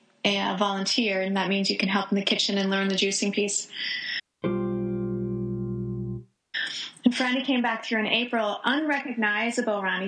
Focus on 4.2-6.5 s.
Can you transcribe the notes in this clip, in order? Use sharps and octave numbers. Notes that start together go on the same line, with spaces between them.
B1 G3 F4 G4 C5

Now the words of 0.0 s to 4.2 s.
a, volunteer, and that means you can help in the kitchen and learn the juicing piece.